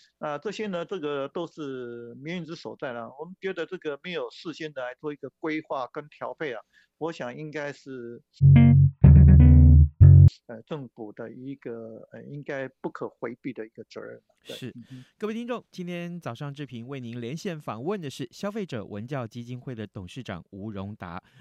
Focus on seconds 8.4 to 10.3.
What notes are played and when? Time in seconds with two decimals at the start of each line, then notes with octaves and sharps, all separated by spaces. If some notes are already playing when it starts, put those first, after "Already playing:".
Already playing: F#2 C#3
8.56 A#3
9.04 D#2 C#3 F#3
9.16 F#3
9.28 F#3
9.40 B3
10.00 F#2 C#3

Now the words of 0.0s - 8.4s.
那这些呢，这个都是民运之所在了。我们觉得这个没有事先的来做一个规划跟调配啊。我想应该是